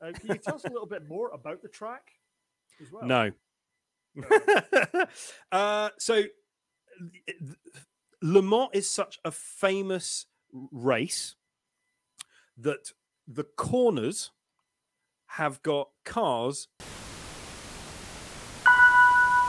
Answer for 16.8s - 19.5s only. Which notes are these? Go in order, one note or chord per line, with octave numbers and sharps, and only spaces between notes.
B5 F#6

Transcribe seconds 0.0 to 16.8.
Uh, can you tell us a little bit more about the track as well? No. uh, so Le Mans is such a famous race that the corners have got cars